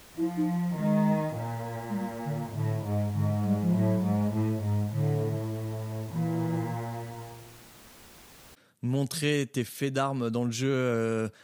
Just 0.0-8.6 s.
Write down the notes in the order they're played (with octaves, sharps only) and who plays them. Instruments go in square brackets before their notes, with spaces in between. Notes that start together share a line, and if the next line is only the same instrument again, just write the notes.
[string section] F3 [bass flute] E4
[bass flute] D#4
[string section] D#3 [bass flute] G#3
[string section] A#2
[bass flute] G#3
G3
D3
[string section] A2 [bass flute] D3
[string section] G#2
[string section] G#2 [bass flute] D3
[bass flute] G3
F3
[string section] A2 [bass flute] F#3
[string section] G#2
A2
G#2
[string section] A2 [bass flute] D3
[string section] A#2 [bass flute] E3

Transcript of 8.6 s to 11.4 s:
montrer tes faits d'armes dans le jeu euh,